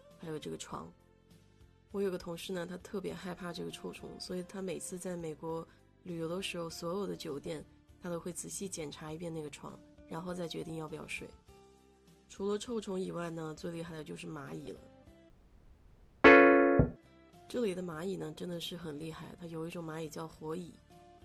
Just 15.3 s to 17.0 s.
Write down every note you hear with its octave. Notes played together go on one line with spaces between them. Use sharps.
C#4 F4 A4 B4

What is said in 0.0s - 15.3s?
还有这个床。我有个同事呢，他特别害怕这个臭虫，所以他每次在美国旅游的时候，所有的酒店。他都会仔细检查一遍那个床，然后再决定要不要睡。除了臭虫以外呢，最厉害的就是蚂蚁了。